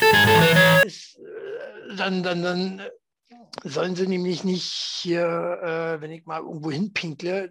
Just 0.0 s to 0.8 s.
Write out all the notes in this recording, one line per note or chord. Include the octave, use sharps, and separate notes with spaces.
A4
G#2 G#4
A4
E3
B4
E3 C#5